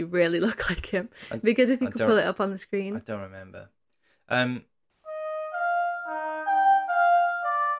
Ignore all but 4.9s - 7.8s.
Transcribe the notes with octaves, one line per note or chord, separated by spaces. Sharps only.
D#5
F5
D#4
G5
F5
D5